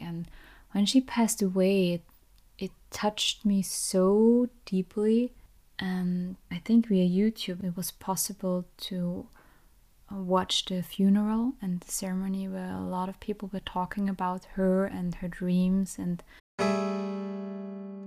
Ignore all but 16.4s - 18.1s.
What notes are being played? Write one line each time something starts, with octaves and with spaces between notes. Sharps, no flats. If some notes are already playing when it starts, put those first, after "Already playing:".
G3 A3 G#4 E5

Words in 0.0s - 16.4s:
And when she passed away, it, it touched me so deeply. And I think via YouTube it was possible to watch the funeral and the ceremony where a lot of people were talking about her and her dreams and